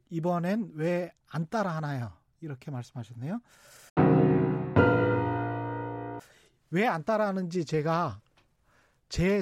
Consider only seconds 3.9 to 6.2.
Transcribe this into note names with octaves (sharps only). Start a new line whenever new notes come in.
C2 F#2 D#3 F#4
A#1 B4 F6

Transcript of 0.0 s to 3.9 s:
이번엔 왜안 따라하나요? 이렇게 말씀하셨네요.